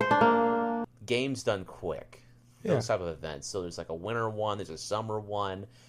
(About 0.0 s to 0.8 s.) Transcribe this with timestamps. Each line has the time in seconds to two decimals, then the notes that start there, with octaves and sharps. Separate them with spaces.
0.01 C5
0.11 D4
0.21 A#3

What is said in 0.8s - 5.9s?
games done quick. Yeah. Those type of events. So there's like a winter one, there's a summer one.